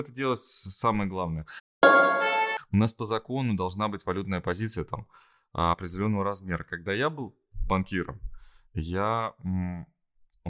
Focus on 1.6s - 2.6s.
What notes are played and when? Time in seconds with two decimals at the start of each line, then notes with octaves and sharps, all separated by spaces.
1.83 C#5 F5
2.20 A4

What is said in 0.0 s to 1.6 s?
это делать? Самое главное.